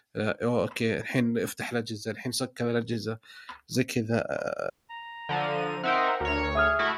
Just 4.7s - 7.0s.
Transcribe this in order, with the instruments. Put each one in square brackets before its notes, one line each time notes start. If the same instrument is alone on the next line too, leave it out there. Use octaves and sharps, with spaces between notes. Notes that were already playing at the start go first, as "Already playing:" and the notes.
[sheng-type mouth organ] A#5
[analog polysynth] D3 F3 D#7
[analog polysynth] C4 D#4 A#4 [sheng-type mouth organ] C5 E5 F#5
[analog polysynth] D2 C#5 [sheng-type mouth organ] A#4
[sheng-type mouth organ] G#4 [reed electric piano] E5 D#6 F6
[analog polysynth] A3 E4 F#4